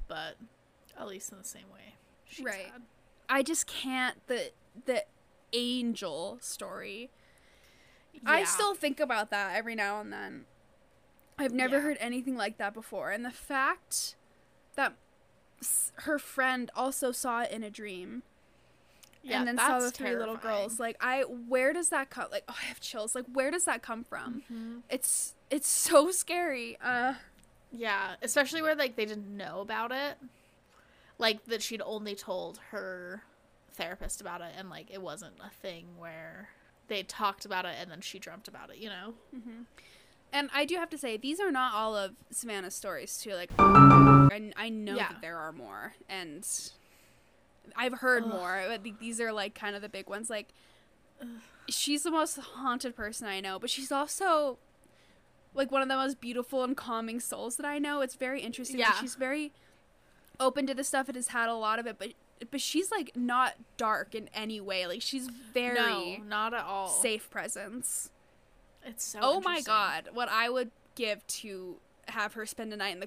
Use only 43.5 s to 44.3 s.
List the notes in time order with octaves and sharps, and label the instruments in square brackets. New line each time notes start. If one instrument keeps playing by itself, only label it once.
[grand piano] G3 D6
C#3 E6
C#3 D6
C#3 E6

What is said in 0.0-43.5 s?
but at least in the same way. She's Right. had. I just can't the the angel story. I still think about that every now and then. I've never Yeah. heard anything like that before, and the fact that her friend also saw it in a dream. Yeah, and then saw the three little girls. Like i where does that come like oh i have chills. Like where does that come from? Mm-hmm. it's it's so scary. Uh Yeah, especially where like they didn't know about it. Like that she'd only told her therapist about it and like it wasn't a thing where they talked about it and then she dreamt about it, you know? And i do have to say these are not all of savannah's stories too. Like